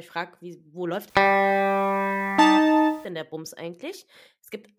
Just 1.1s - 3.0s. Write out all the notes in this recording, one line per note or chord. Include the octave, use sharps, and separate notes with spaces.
G3
D#4 A5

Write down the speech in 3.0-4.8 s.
denn der Bums eigentlich? Es gibt